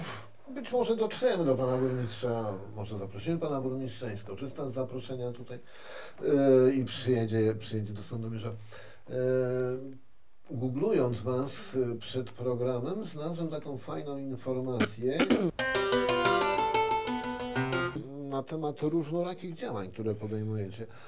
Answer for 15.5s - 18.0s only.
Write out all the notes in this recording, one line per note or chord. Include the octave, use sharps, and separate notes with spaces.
C4
G3
B3
F4
G3
D4
A4
A4
A4
B3
B3
B3
C3
F3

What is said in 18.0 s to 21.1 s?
na temat różnorakich działań, które podejmujecie.